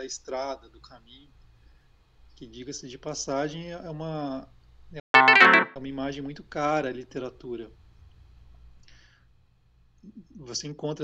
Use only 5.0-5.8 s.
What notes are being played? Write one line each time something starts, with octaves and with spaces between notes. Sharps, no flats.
C3 A4
A4
G4
F#3 A3 C4 F#4
E4